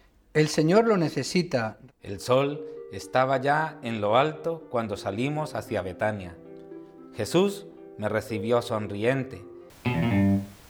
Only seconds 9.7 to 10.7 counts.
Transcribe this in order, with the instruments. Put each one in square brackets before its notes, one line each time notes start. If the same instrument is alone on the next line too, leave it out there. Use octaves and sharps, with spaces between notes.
[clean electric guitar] B2
E2
A#2
G2